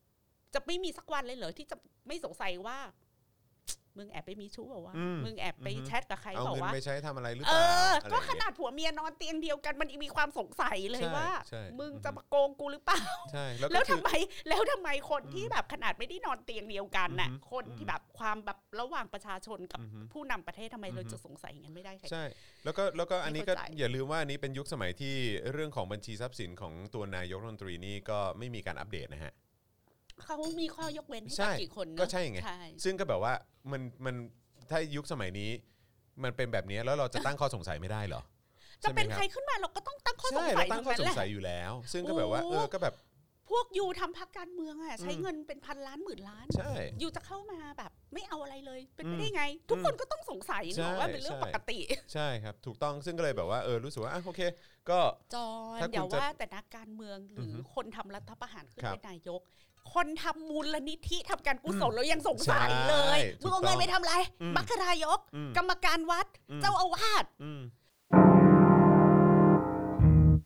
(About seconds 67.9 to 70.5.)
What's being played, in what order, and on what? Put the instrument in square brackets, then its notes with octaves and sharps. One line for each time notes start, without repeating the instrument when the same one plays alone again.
[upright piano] F#1 B1 [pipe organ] D#3 G3 F4
[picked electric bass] A1 D#2 D#3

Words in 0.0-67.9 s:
จะไม่มีสักวันเลยเหรอที่จะไม่สงสัยว่ามึงแอบไปมีชู้เปล่าวะอืม มึงแอบไปอือฮึแชทกับใครเอาเปล่าเงินวะไปใช้ทำอะไรหรือเอเปล่าออะไรก็อย่งขเงี้ย นาดผัวเมียนอนเตียงเดียวกันมันยังมีความสงสัยเลยใช่ว่า ใช่ มึงอือฮึจะมาโกงกูหรือเปล่า ใช่แล้วก็แล้วคืทำอไมแล้วทำไมคนที่แบบขนาดไม่ได้นอนเตียงเดียวกันน่ะ อือฮึคนที่แบบความแบบระหว่างประชาชนกับอือฮึผู้นำประเทศทำไมเราจะสงสัยอย่างนั้นไม่ได้ใคร ใช่แล้วก็แล้วก็อันนี้ก็ไม่เข้าใจ อย่าลืมว่าอันนี้เป็นยุคสมัยที่เรื่องของบัญชีทรัพย์สินของตัวนายกรัฐมนตรีนี่ก็ไม่มีการอัปเดตนะฮะเขามีข้อยกเว้นให้ใช่กับกี่คนเนอะก็ใช่ไงใช่ซึ่งก็แบบว่ามันมันถ้ายุคสมัยนี้มันเป็นแบบนี้แล้วเราจะตั้งข้อสงสัยไม่ได้เหรอจะเป็นใช่ไหมใครขึ้นมาเราก็ต้องตั้งข้อสงใช่สัเรายตั้ทั้งงข้อนั้นสแหงละสัยอยู่แล้ว ซึ่งก็แบบว่าโอ้เออก็แบบพวกยูทำพักการเมืองอะใช้เงินเป็นพันล้านหมื่นล้านใช่ยูจะเข้ามาแบบไม่เอาอะไรเลยเป็นอืไปมได้ไง ทุกคนก็ต้องสงสัยใช่เนอะว่าเป็นเรื่องใช่ปกติใช่ครับ ถูกต้องซึ่งก็เลยแบบว่าเออรู้สึกว่าอะโอเคก็จอถ้าคุณเดี๋ยวจะว่าแต่นักการเมืองหรือออฮึคนทำรัฐประหารขึ้นครับเป็นนายกคนทำมูลนิธิทำการกุศลเรายังสงสัยใช่เลยถูมึกงเอาเงิต้อนงไปทำอะไรอืมมัคคารายกอืมกรรมการวัดอืมเจ้าอาวาสอืม